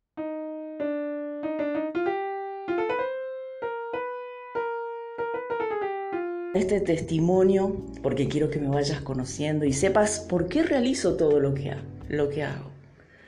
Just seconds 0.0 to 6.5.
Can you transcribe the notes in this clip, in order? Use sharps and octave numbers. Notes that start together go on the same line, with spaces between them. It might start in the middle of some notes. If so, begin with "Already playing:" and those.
D#4
D4
D#4
D4
D#4
F4
G4
F4
A4
B4
C5
A#4
B4
A#4
A#4
B4
A#4
A4
G#4
G4
F4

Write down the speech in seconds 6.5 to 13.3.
este testimonio porque quiero que me vayas conociendo y sepas por qué realizo todo lo que, lo que hago.